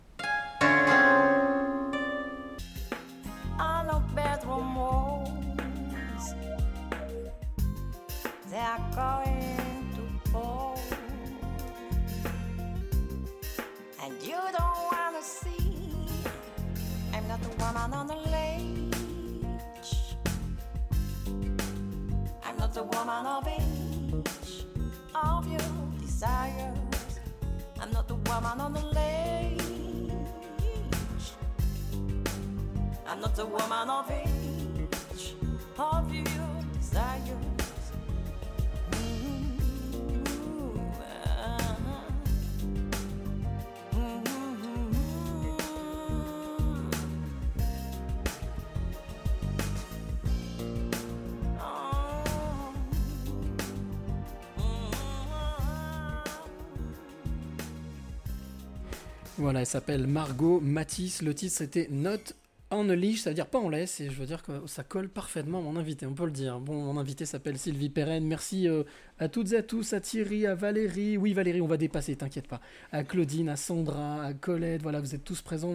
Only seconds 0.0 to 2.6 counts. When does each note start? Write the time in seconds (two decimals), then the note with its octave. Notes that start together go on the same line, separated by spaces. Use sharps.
0.19 F5 G#5
0.61 D3 A3 C#4 F4 F#4 C#5
0.87 C4 C#4 F4 G#4
1.93 D5